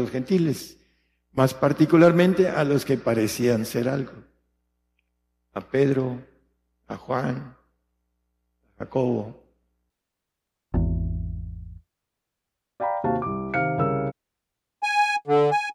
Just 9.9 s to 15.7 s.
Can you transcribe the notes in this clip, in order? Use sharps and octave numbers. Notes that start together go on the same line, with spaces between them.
G#1 E2
D5 F5 G5 A#5 B5
D#2 C3 F#4 F5 A5
C2 D6
C3 D#3 F5 F6 C#7
C2 C#3 A#4 E6
G#5
D3
G#5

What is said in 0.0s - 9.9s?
los gentiles, más particularmente a los que parecían ser algo. A Pedro, a Juan, a Jacobo,